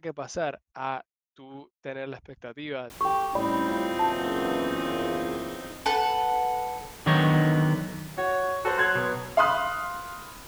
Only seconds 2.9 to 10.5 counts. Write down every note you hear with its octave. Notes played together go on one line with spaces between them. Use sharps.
G4 A4 G5 C#6
A2 G3 C4 C#4 D#4 D5 B5
F4
F#1 E2 A5
A4 B4 F#5
D3 D#3 F#3 B3 D#4 C#5
F#4 C#5
F#4 A4 C5
F#3 C6 F#6 G#6
B2
F5 B5 C6 D#6 F#6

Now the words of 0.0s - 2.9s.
que pasar a tú tener la expectativa